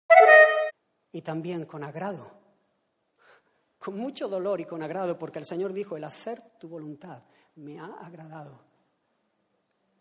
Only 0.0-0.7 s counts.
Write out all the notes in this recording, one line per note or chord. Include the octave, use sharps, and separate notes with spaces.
E5
F#5
A4
D#5